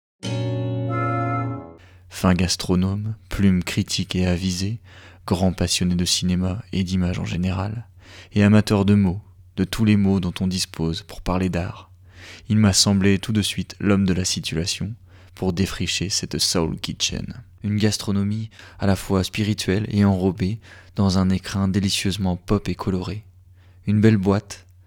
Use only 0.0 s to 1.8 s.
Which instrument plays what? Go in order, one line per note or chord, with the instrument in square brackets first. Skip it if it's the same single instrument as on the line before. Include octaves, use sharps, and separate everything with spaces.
[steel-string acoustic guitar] F#2 C#4 D4 [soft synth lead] A#2 [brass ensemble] F#3
[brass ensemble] E2 [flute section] F4 F5 E6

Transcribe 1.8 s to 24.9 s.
fin gastronome, plume critique et avisée, grand passionné de cinéma et d'image en général, et amateur de mots, de tous les mots dont on dispose pour parler d'art, il m'a semblé tout de suite l'homme de la situation pour défricher cette Soul Kitchen. Une gastronomie à la fois spirituelle et enrobée dans un écrin délicieusement pop et coloré. Une belle boîte